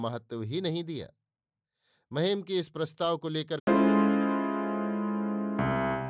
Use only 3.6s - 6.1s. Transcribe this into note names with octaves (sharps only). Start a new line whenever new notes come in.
G#3 C#4 E4 F4 A4 C5
C2